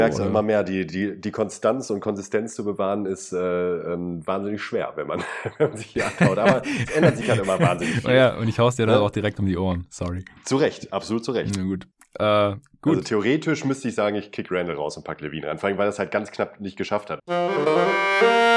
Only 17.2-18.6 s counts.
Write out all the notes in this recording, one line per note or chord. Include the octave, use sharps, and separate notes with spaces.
F3
G3
D3
D#3
F3
G3
A#3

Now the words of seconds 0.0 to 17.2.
Ja, ich merke es immer mehr. Die, die, die Konstanz und Konsistenz zu bewahren ist äh, ähm, wahnsinnig schwer, wenn man, wenn man sich hier anschaut. Aber es ändert sich halt immer wahnsinnig viel. Ja, und ich haus dir ja. dann auch direkt um die Ohren. Sorry. Zu Recht, absolut zu Recht. Na gut. Äh, gut. Also theoretisch müsste ich sagen, ich kick Randall raus und pack Levine rein. Vor allem, weil er es halt ganz knapp nicht geschafft hat.